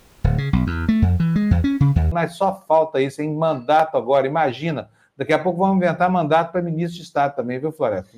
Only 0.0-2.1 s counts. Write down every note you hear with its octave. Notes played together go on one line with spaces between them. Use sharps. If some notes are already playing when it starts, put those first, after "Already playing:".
D1
C#3
B1
E2
A3
F2
E3
G#3
E2
C#4
C#3
D#2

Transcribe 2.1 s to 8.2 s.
Mas só falta isso em mandato agora. Imagina, daqui a pouco vamos inventar mandato para ministro de Estado também, viu, Floresta?